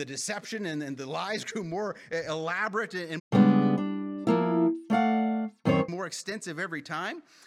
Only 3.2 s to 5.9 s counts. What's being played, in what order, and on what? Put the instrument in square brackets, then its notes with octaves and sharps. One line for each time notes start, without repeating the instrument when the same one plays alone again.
[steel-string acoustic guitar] C#3 G3 G#3 B3 D4
D4
F3 A#3 E4
A3 D5 F5 F#5
F#2 D#3 C4 C5 C#5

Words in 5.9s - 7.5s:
more extensive every time.